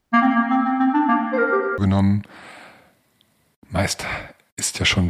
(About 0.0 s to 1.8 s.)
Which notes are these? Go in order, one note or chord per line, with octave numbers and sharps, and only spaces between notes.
A#3
C4
A#3
C4
C4
C4
D4
A#3
C5
A#4
G4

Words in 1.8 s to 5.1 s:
genommen. Meist ist ja schon